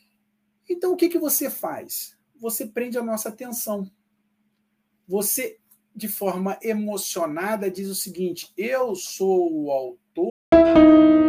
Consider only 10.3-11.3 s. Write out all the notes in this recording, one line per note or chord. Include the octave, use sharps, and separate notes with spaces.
E4
D#4